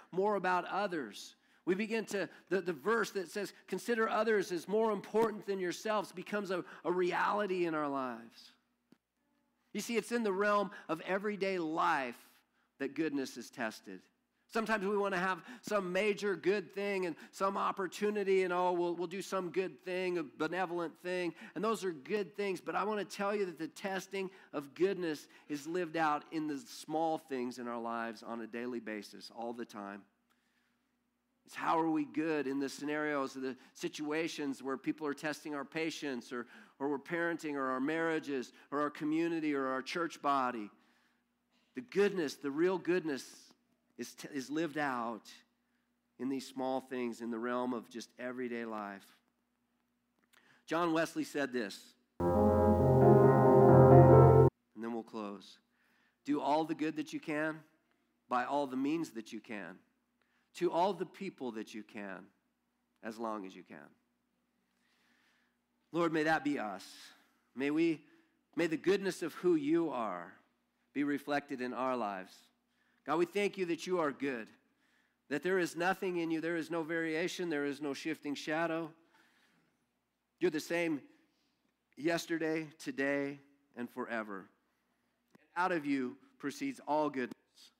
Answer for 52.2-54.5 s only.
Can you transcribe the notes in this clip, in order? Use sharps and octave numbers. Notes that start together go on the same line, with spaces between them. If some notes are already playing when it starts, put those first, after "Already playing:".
Already playing: F2
G#3
G#3
C3
G#3 F4
C3
C3
F4
F2
C3 F4
C3 A4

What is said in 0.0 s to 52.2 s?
more about others. We begin to, the, the verse that says, consider others as more important than yourselves becomes a, a reality in our lives. You see, it's in the realm of everyday life that goodness is tested. Sometimes we want to have some major good thing and some opportunity, and oh, we'll, we'll do some good thing, a benevolent thing. And those are good things. But I want to tell you that the testing of goodness is lived out in the small things in our lives on a daily basis, all the time. It's how are we good in the scenarios, the situations where people are testing our patience, or, or we're parenting, or our marriages, or our community, or our church body. The goodness, the real goodness is, t- is lived out in these small things in the realm of just everyday life. John Wesley said this,